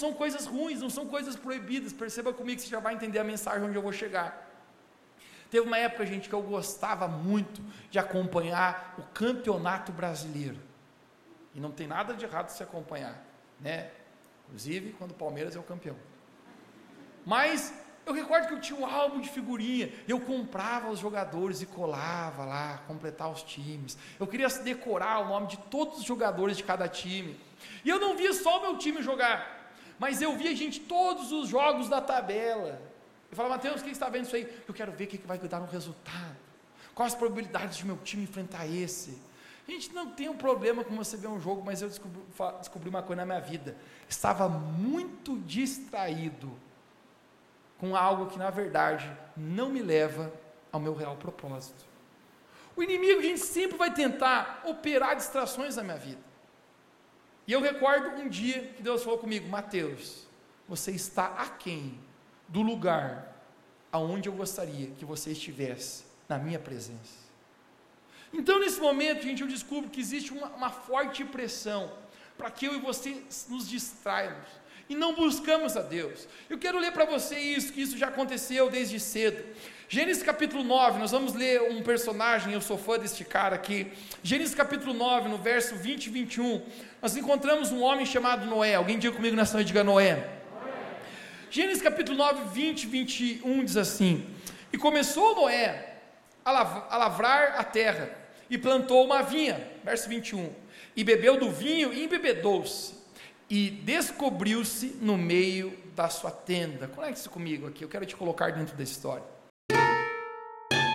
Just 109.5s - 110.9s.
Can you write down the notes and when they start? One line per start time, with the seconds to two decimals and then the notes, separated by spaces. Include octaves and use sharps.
109.70 A4 A#4
110.71 G#5 A5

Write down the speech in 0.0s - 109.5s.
são coisas ruins, não são coisas proibidas, perceba comigo que você já vai entender a mensagem onde eu vou chegar. Teve uma época, gente, que eu gostava muito de acompanhar o campeonato brasileiro. E não tem nada de errado se acompanhar, né? Inclusive quando o Palmeiras é o campeão. Mas Eu recordo que eu tinha um álbum de figurinha, eu comprava os jogadores e colava lá, completar os times. Eu queria decorar o nome de todos os jogadores de cada time. E eu não via só o meu time jogar, mas eu via, gente, todos os jogos da tabela. Eu falava, Mateus, quem está vendo isso aí? Eu quero ver o que vai dar no resultado. Quais as probabilidades de meu time enfrentar esse? A gente não tem um problema com você ver um jogo, mas eu descobri, descobri uma coisa na minha vida. Estava muito distraído com algo que na verdade não me leva ao meu real propósito. O inimigo, a gente sempre vai tentar operar distrações na minha vida. E eu recordo um dia que Deus falou comigo, Mateus, você está aquém do lugar aonde eu gostaria que você estivesse na minha presença. Então, nesse momento, gente, eu descubro que existe uma, uma forte pressão para que eu e você nos distrairmos e não buscamos a Deus. Eu quero ler para você isso, que isso já aconteceu desde cedo. Gênesis capítulo 9, nós vamos ler um personagem, eu sou fã deste cara aqui. Gênesis capítulo 9, no verso 20 e 21, nós encontramos um homem chamado Noé. Alguém diga comigo nessa noite, diga. Noé. Gênesis capítulo 9, 20 e 21 diz assim: E começou Noé a lavrar a terra e plantou uma vinha, verso 21, e bebeu do vinho e embebedou-se, e descobriu-se no meio da sua tenda. Conecte-se comigo aqui, eu quero te colocar dentro da história.